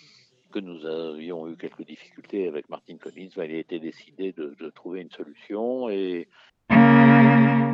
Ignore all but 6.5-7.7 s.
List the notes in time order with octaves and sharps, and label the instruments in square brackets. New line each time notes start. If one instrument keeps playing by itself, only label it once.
[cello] C#3 A#3